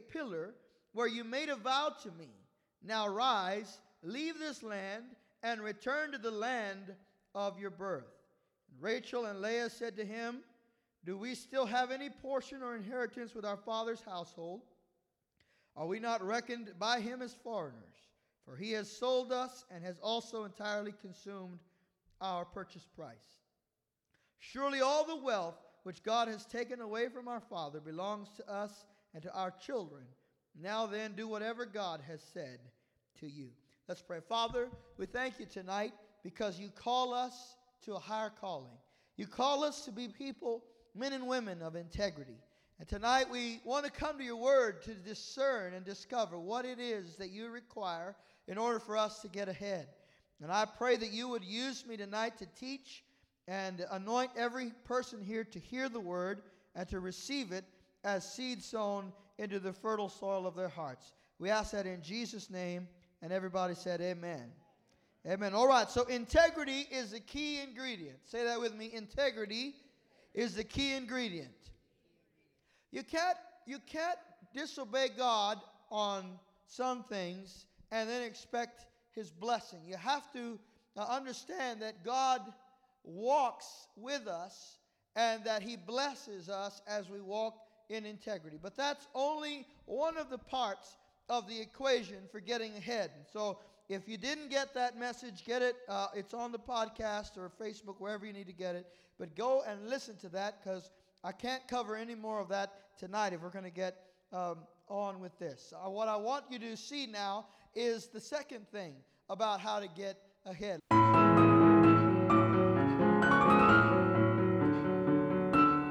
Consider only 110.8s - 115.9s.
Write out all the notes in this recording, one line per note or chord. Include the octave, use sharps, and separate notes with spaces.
A2 B5
E3 G#3 E6
A2 D#6
E3 G#3
A2 E6
F#3
A2 D6
F#3
C#3
F3 G#3
C#3 F#6
C#6
D6
F3 G#3 D#6
E6
A2 F6
F#3
A2
F#3
D3
F#3
D3
F#3
D3 E6